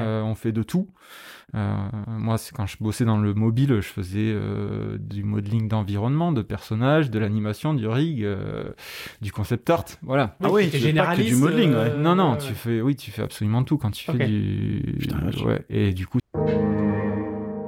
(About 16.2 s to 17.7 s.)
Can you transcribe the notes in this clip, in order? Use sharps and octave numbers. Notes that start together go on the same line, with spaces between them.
D#2 G#2 D#3 A3 D#4